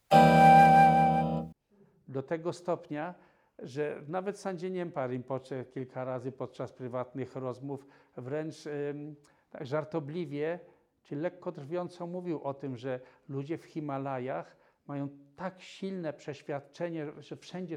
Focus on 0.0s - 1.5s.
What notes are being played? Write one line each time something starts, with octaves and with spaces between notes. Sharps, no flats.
D#2 E3 G3 G5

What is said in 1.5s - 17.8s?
Do tego stopnia, że nawet Sandzie Niempa Rinpoche kilka razy podczas prywatnych rozmów wręcz tak żartobliwie czy lekko drwiąco mówił o tym, że ludzie w Himalajach mają tak silne przeświadczenie, że wszędzie